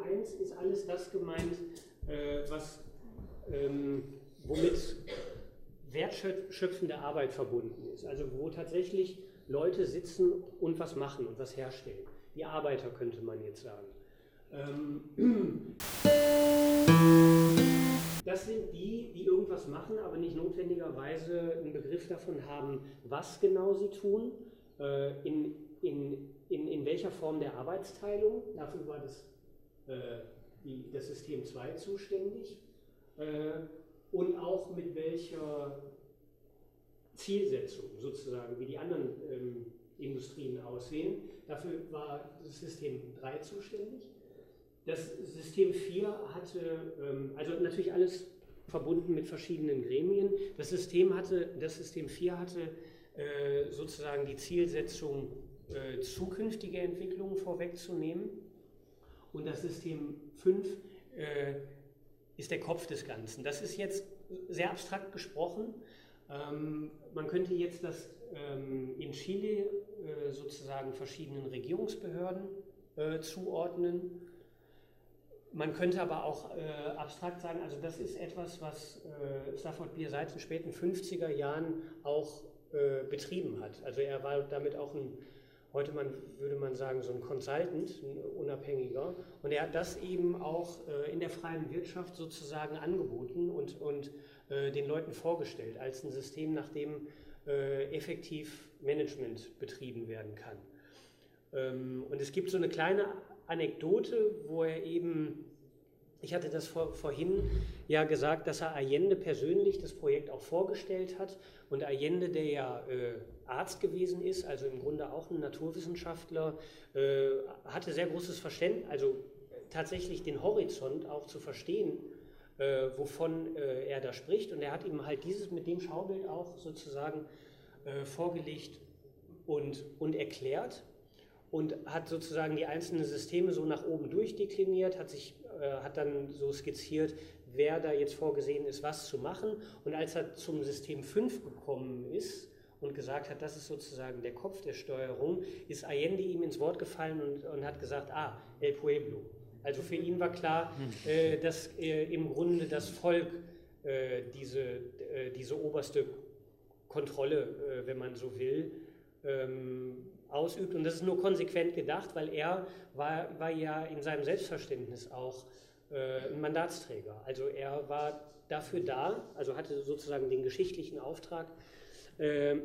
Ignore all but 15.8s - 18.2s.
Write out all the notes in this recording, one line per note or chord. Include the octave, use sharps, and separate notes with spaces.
D4
E3
C4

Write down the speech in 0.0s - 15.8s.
1 ist alles das gemeint, äh, was, ähm, womit wertschöpfende Arbeit verbunden ist. Also wo tatsächlich Leute sitzen und was machen und was herstellen. Die Arbeiter könnte man jetzt sagen. Ähm,